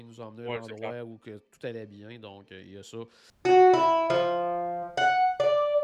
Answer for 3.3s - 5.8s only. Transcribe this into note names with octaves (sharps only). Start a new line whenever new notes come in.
F#4
E4
F3
F#5
D5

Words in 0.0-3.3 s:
Ils nous ont emmené Ouais, à un endroit où que tout allait bien. Donc, euh, il y a ça